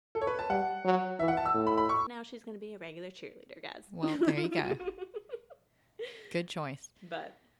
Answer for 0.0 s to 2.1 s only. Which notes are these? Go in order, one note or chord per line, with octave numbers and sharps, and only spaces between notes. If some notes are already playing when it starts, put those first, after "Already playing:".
A4
C#5
B4
A5
G3 F#5
F#3
E3 E5
F#5
A5
E6
A2
B5
B5
C#6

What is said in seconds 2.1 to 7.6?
now she's going to be a regular cheerleader, guys. Well, there you go. Good choice. But